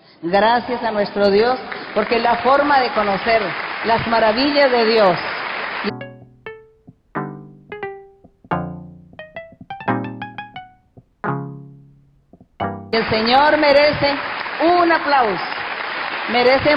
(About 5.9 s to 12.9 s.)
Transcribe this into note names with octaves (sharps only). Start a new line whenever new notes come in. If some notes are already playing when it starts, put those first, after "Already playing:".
Already playing: B2 G#3 C#4
C#5
A4
D3 G3 B3 D#4
G#4
G4
F2 D3 F3 C#5
D#5
E5
G5
A5
A#2 G3 C4 D#4 G#5
A5
G#5
G#5
F#5
C#3 F3 G#3
G2 E3 G3 A#3 F#5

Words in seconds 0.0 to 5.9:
Gracias a nuestro Dios, porque la forma de conocer las maravillas de Dios. Y